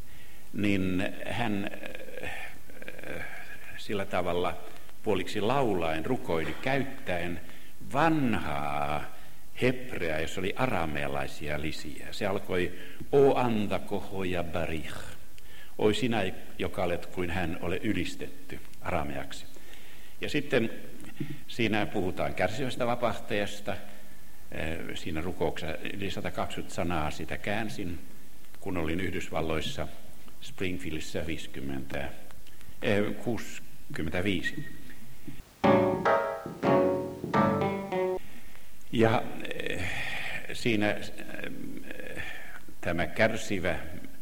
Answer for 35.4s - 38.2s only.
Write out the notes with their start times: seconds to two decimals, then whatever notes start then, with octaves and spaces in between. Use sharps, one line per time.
35.64 A1 C#3 F#3 G3 D4 C#5
36.05 G#4 A#4 C#5 D#5 E5 G5
36.63 G2 C#3 E3 F#3 A#3 C#4
37.34 G1 A2 A4 D5 A#5
37.61 G3
37.92 F#3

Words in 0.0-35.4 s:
niin hän eh, sillä tavalla puoliksi laulaen rukoili käyttäen vanhaa hebrea, jossa oli aramealaisia lisiä. Se alkoi O anta koho ja barich. Oi sinä, joka olet kuin hän ole ylistetty arameaksi. Ja sitten siinä puhutaan kärsivästä vapahtajasta. Siinä rukouksessa yli 120 sanaa sitä käänsin, kun olin Yhdysvalloissa Springfieldissä 50, äh, 65.